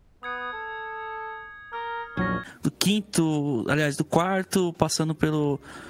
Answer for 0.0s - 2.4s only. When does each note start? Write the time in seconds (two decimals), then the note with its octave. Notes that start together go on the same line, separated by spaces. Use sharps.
0.23 B3 D#6 G#6 C#7
0.53 A4
1.73 A#4 F6
2.17 A#1 E2 F#3 C#4 G#6 A#6